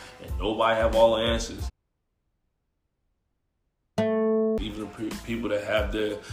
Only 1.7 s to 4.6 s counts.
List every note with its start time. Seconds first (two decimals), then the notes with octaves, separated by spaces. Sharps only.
3.98 A3